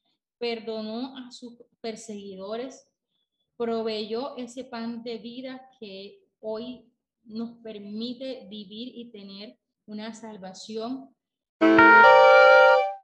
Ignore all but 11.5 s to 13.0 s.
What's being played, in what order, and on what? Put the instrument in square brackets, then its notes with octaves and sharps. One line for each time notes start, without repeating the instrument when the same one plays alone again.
[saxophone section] C3 A3 [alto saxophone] E4
[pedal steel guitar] A#4
[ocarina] C5 [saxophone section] D5 [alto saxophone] G5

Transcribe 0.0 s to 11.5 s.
perdonó a sus perseguidores, proveyó ese pan de vida que hoy nos permite vivir y tener una salvación.